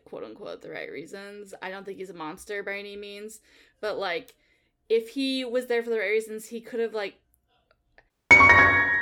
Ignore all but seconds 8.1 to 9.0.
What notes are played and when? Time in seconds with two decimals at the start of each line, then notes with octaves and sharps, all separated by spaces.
8.31 C#7
8.40 C#6
8.49 A#6
8.59 G#6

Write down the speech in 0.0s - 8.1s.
quote unquote the right reasons. I don't think he's a monster by any means, but like if he was there for the right reasons, he could have like